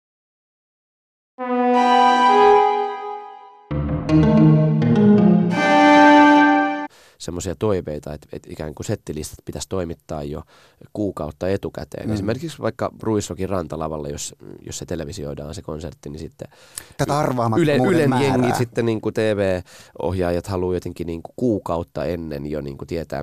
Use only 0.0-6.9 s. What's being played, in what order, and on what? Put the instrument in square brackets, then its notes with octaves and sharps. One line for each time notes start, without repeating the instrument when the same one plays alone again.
[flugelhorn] B3
[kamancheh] G5 B5
[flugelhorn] G#4
[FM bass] D2
D#1
D#3
A3
D#3
A#2
G#3
F3
[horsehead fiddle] D4 G5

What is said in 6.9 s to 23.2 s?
semmoisia toiveita, että, että ikään kuin settilistat pitäisi toimittaa jo kuukautta etukäteen. Mm. Mm. Esimerkiksi vaikka Ruisrokin rantalavalla, jos, jos se televisioidaan se konsertti, niin sitten Tätä Yle, Ylen määrää. jengi sitten niin kuin TV-ohjaajat haluaa jotenkin niin kuin kuukautta ennen jo niin kuin tietää,